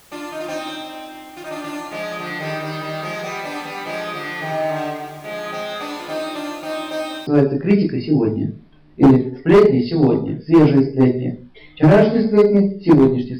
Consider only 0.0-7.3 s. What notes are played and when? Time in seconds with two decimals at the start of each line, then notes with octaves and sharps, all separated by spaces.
0.12 D4 F4
0.32 D#4
0.40 F4
0.48 C4 D#4
1.37 F4
1.44 D#4
1.51 D4 F4
1.64 D4 F4
1.91 F3 G#3
2.19 D3 F3
2.40 D#3 G3
2.60 D#3 G3
2.81 D#3 G3
3.02 F3 G#3
3.23 G3 B3
3.44 B3 D4
3.65 G3 B3
3.86 F3 G#3
4.14 D3 F3
4.41 C3 D#3
4.69 D3
5.24 F3 G#3
5.52 G#3 C4
5.80 B3 D4
5.99 F4
6.08 C4 D#4
6.35 D4 F4
6.63 C4 D#4
6.91 C4 D#4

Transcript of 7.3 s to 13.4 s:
Называется критика сегодня. Или сплетни сегодня, свежие сплетни. Вчерашние сплетни, сегодняшние